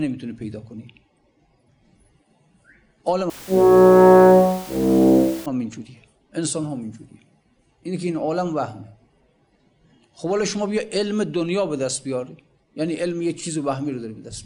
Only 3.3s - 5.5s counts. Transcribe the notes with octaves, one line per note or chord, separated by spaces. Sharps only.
B1 F#3
C2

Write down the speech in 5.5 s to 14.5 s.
هم اینجوریه. انسان هم اینجوریه. اینه که این عالم وهمه خب حالا شما بیا علم دنیا به دست بیاری. یعنی علم یه چیز وهمی رو داری به دست